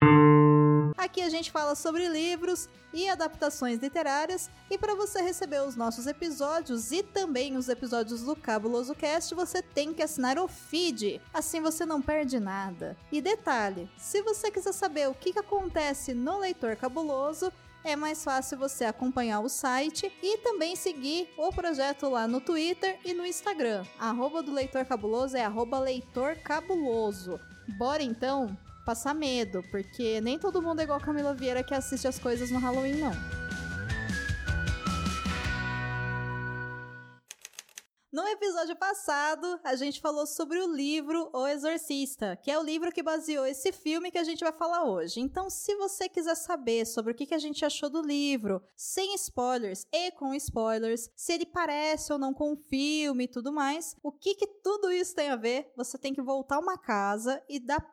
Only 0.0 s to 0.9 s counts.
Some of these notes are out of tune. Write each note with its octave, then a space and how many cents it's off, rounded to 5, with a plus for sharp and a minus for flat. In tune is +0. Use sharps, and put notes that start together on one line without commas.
D3 +25